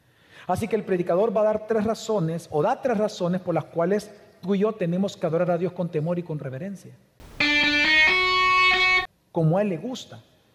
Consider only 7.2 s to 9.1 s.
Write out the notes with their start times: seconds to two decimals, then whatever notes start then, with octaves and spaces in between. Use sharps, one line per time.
7.41 D4
7.64 D4
7.85 D#4
8.07 F#4
8.74 F#4